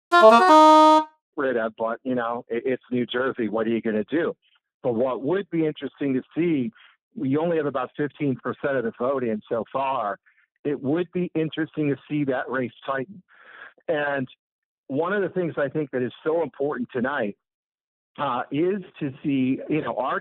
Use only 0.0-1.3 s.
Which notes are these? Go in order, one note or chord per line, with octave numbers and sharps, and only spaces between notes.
F4
A3
A#3
F#4
D#4